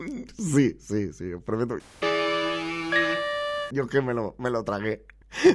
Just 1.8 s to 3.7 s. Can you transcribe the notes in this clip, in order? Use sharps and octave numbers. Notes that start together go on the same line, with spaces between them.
E3 G#4 D5
D5 G#6 A#6